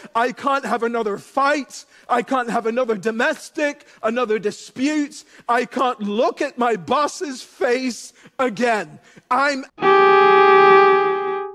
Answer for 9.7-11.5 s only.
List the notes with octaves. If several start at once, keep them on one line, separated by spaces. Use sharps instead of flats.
G4 G#4